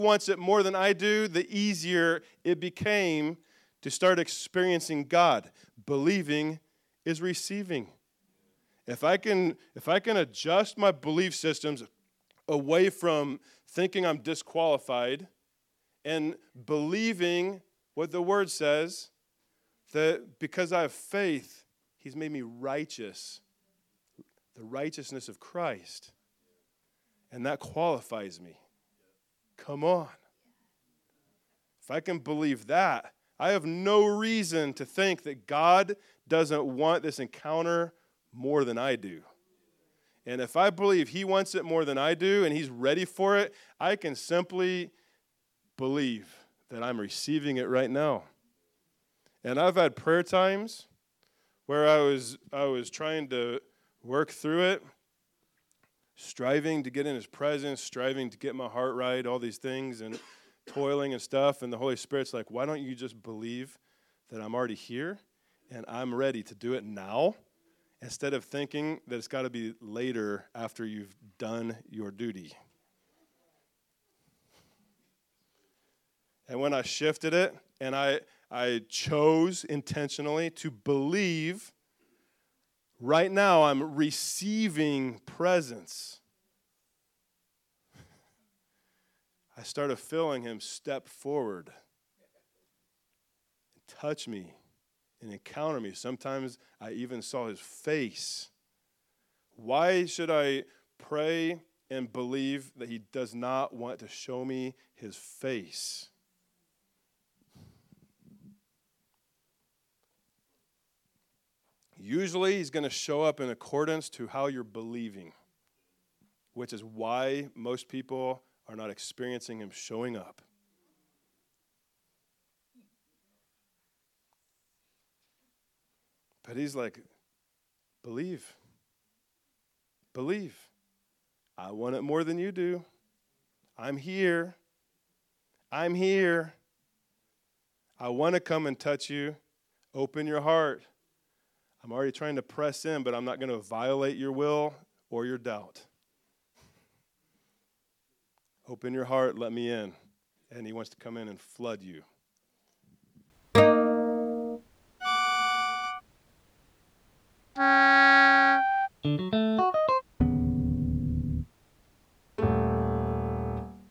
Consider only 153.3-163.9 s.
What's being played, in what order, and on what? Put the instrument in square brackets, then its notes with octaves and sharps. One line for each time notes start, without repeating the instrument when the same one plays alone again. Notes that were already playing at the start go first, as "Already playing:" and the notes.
[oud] A#3 D#4
[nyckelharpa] F#5 D6
[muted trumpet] C#4 [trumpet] G5
[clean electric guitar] D3
F#3
A3
F#4
D#5
C5
[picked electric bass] D1 D#2 C#3 B3
[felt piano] D#1 A3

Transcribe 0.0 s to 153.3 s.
wants it more than I do, the easier it became to start experiencing God. Believing is receiving. If I can if I can adjust my belief systems away from thinking I'm disqualified and believing what the word says that because I have faith, he's made me righteous. The righteousness of Christ. And that qualifies me. Come on. If I can believe that, I have no reason to think that God doesn't want this encounter more than I do. And if I believe He wants it more than I do and He's ready for it, I can simply believe that I'm receiving it right now. And I've had prayer times where I was, I was trying to work through it, striving to get in His presence, striving to get my heart right, all these things, and toiling and stuff. And the Holy Spirit's like, why don't you just believe that I'm already here and I'm ready to do it now? instead of thinking that it's got to be later after you've done your duty. And when I shifted it and I, I chose intentionally to believe, right now I'm receiving presence. I started feeling him step forward touch me and encounter me. Sometimes I even saw his face. Why should I pray and believe that he does not want to show me his face? Usually, he's going to show up in accordance to how you're believing, which is why most people are not experiencing him showing up. But he's like, believe. Believe. I want it more than you do. I'm here. I'm here. I want to come and touch you. Open your heart. I'm already trying to press in, but I'm not going to violate your will or your doubt. Open your heart, let me in. And he wants to come in and flood you.